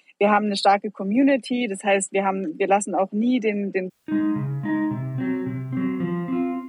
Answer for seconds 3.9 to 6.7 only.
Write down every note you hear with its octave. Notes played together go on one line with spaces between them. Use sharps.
G#3 D#4
C#3
G#3 D#4
C3
F#3 C4
C3
F#3 C4
F3
C4 F4